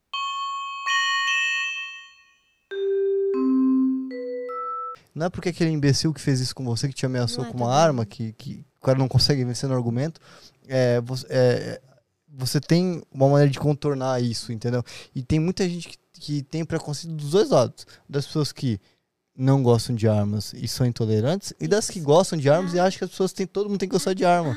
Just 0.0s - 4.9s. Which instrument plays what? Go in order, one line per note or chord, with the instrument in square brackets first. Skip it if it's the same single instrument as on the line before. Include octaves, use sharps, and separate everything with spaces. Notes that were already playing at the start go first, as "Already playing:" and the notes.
[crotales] C#6 G7
C#6 A#6 D#7 F#7 G7
D#7 E7 G7
[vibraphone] G4
C4
B4
E6